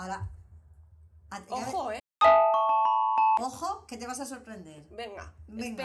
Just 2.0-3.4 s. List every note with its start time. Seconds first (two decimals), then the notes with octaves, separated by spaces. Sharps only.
2.21 E5 G#5 A5 D#6
2.54 C#6
2.69 A5
2.85 B5
3.18 A5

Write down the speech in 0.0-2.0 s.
Ahora. a- Ojo, ¿eh?